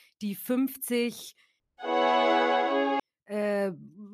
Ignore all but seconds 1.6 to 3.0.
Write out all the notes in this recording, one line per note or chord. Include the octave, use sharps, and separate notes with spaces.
B3 E4 G#4 C#5 F#5
C#4 G#4 C#5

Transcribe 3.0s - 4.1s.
äh,